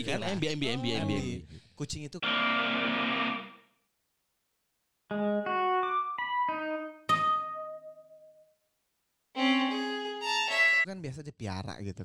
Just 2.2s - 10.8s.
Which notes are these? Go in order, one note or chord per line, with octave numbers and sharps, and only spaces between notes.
C2 A#3
G#3
F#4
D6
B5
D#4
D#5
C4 C#4
G#4
A5 A#5
C#5 E5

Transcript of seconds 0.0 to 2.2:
kan, MB MB MB MB. Kucing itu